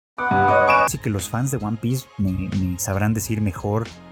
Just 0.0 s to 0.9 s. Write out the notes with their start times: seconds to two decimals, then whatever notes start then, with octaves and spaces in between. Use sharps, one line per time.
0.18 B3 F#5 D6
0.31 G2
0.48 C#5 D#5 D6
0.67 C#4 B4 D#5 C#6 D7 E7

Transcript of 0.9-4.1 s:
sí que los fans de One Piece me sabrán decir mejor